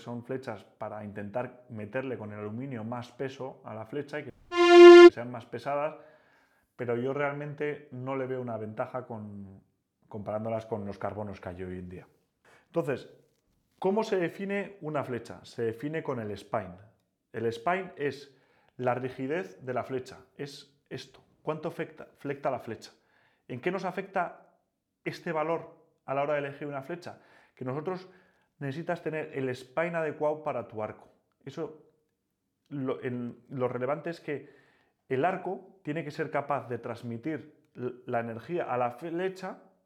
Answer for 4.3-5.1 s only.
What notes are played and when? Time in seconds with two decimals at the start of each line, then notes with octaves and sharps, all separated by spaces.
4.50 F4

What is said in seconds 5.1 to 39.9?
sean más pesadas, pero yo realmente no le veo una ventaja con, comparándolas con los carbonos que hay hoy en día. Entonces, ¿cómo se define una flecha? Se define con el spine. El spine es la rigidez de la flecha, es esto, cuánto flecta la flecha. ¿En qué nos afecta este valor a la hora de elegir una flecha? Que nosotros necesitas tener el spine adecuado para tu arco. Eso, lo, lo relevante es que el arco tiene que ser capaz de transmitir la energía a la flecha,